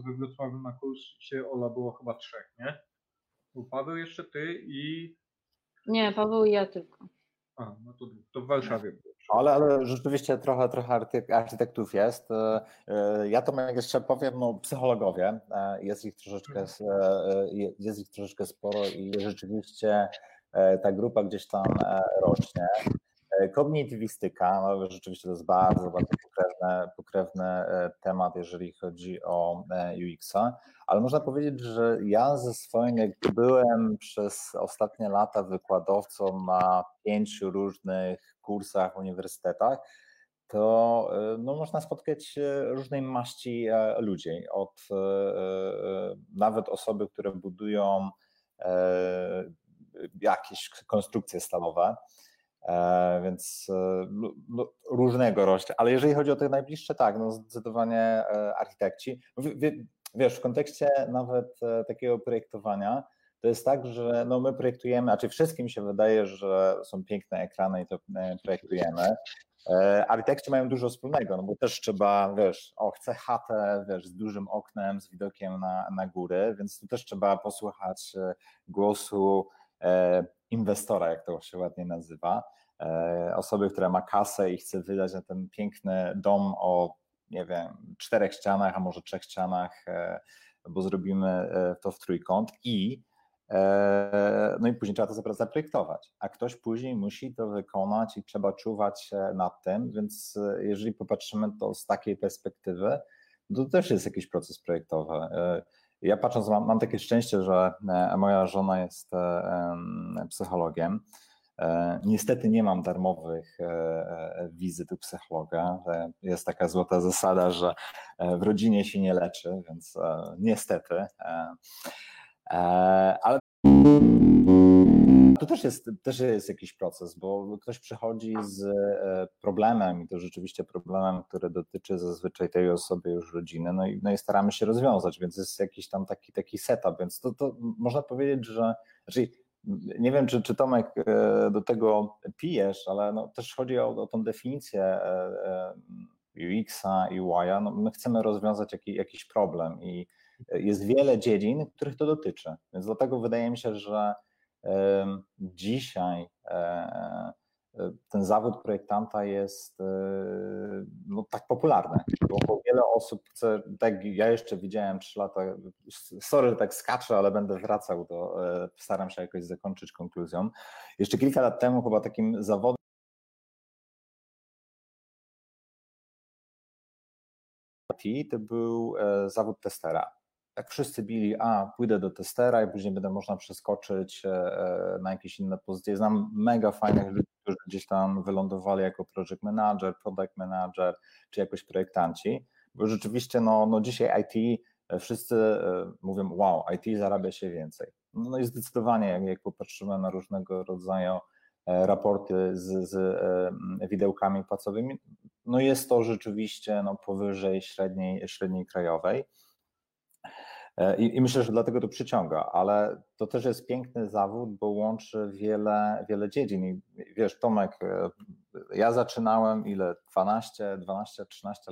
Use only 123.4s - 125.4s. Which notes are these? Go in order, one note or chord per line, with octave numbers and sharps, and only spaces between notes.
C#2
D3
A#1
E1
F#2
D#1
C2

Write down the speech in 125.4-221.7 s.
to też jest, też jest jakiś proces, bo ktoś przychodzi z e, problemem i to rzeczywiście problemem, który dotyczy zazwyczaj tej osoby już rodziny, no i, no i staramy się rozwiązać, więc jest jakiś tam taki, taki setup, więc to, to można powiedzieć, że znaczy nie wiem, czy, czy Tomek e, do tego pijesz, ale no też chodzi o, o tą definicję UX-a i UI-a. No my chcemy rozwiązać jakiś, jakiś problem i jest wiele dziedzin, których to dotyczy, więc dlatego wydaje mi się, że Dzisiaj e, e, ten zawód projektanta jest e, no, tak popularny, bo wiele osób chce, tak ja jeszcze widziałem 3 lata, sorry, tak skaczę, ale będę wracał do, staram się jakoś zakończyć konkluzją. Jeszcze kilka lat temu chyba takim zawodem to był zawód testera jak wszyscy bili, a pójdę do testera i później będę można przeskoczyć e, e, na jakieś inne pozycje. Znam mega fajnych ludzi, którzy gdzieś tam wylądowali jako project manager, product manager, czy jakoś projektanci, bo rzeczywiście no, no dzisiaj IT, e, wszyscy mówią, wow, IT zarabia się więcej. No i zdecydowanie, jak, jak popatrzymy na różnego rodzaju raporty z, z widełkami płacowymi, no jest to rzeczywiście no, powyżej średniej, średniej krajowej. E, I, I, myślę, że dlatego to przyciąga, ale to też jest piękny zawód, bo łączy wiele, wiele dziedzin. I wiesz, Tomek, e, ja zaczynałem ile? 12, 12, 13